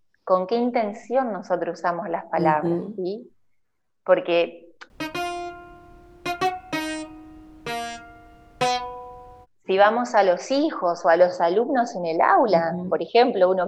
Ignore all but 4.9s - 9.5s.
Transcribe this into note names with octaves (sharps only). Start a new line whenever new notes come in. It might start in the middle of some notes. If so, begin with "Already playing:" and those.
D#4
F4
F4
F#4
D#4
A#3
B3